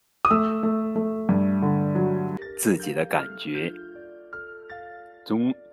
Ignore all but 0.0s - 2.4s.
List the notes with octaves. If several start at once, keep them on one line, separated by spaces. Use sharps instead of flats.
D#6
A3 E6
A3
A3
G2
D3
F#3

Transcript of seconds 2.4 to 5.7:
自己的感觉。终